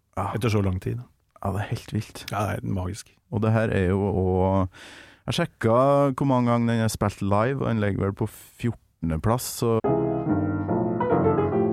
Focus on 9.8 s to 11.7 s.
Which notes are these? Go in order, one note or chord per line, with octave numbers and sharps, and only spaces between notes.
C#2 C3 E3 G#4
G1 G2 D#3
B1 A2 F3
B4
G1 F#2 C#3 E3 A#4
A4
G#4
A2 F3 G4